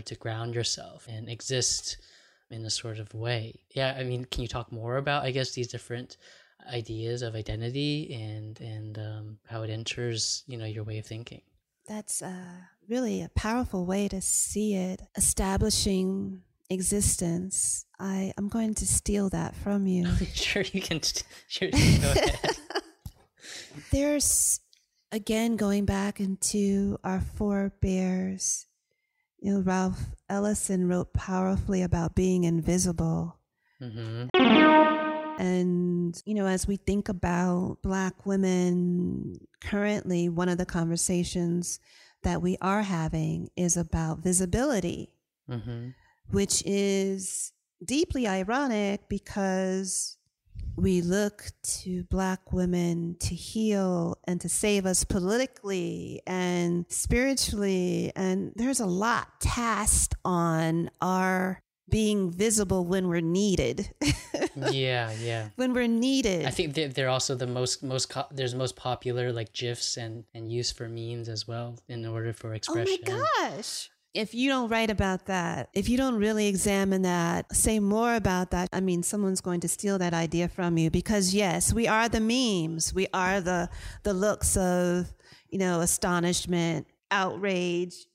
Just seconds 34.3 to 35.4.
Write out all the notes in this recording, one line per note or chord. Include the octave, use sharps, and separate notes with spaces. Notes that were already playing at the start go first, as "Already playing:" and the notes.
F#4
C4
A#3
A3
D#4